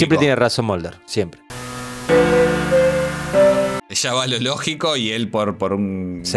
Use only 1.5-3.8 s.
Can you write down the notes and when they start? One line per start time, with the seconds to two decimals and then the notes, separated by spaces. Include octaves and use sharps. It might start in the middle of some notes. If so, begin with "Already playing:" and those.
Already playing: B2 B3
2.09 D2 D3 F3 B4
2.30 B4
2.71 C5
3.33 C3 G3 C4 D5